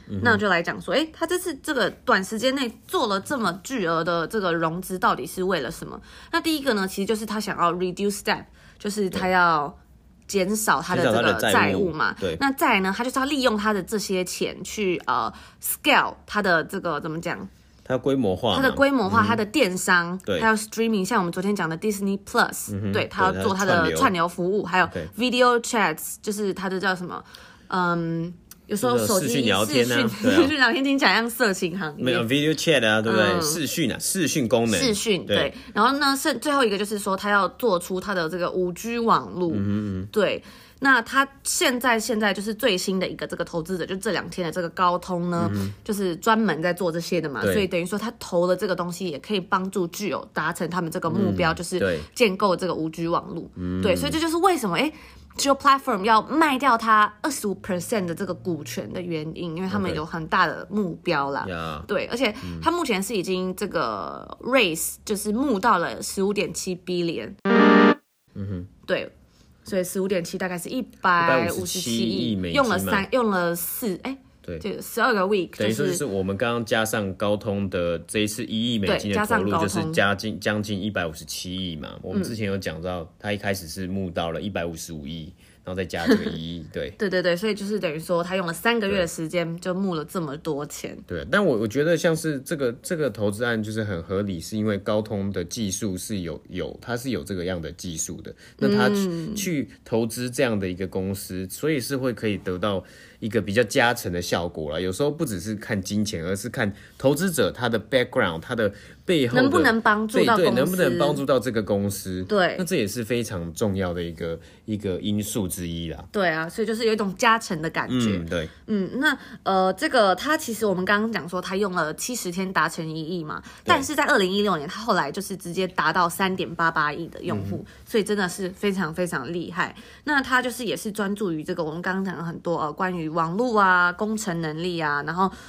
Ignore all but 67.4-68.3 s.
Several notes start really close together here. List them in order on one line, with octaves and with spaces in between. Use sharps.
G3 A#3 G#3 D4